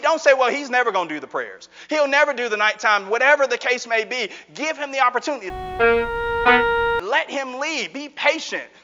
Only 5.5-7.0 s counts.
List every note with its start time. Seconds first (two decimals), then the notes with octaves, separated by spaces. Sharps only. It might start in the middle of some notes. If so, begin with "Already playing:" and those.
Already playing: F#4
5.80 A#3 A#4
6.46 B3 A#4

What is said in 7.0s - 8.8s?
Let him lead. Be patient.